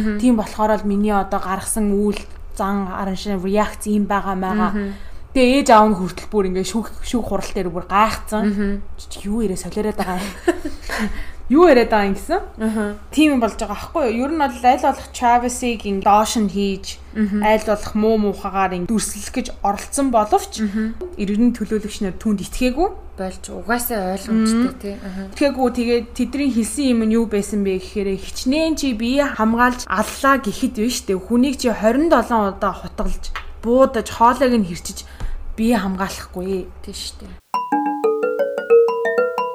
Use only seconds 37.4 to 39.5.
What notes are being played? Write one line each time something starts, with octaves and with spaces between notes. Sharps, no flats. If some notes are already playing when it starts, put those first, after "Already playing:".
B5
D4
D4
A4
B4
C#5
C5
A#4
B5
E5
B4
B5